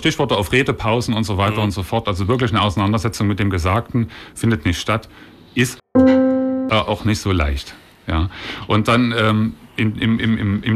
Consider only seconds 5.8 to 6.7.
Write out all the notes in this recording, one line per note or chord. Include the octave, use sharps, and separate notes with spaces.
C4